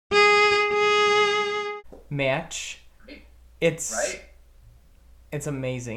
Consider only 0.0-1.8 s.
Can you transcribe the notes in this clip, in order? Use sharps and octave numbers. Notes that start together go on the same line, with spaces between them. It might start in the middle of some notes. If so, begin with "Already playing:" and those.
G#4
G#4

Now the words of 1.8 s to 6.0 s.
match. It's right. it's amazing.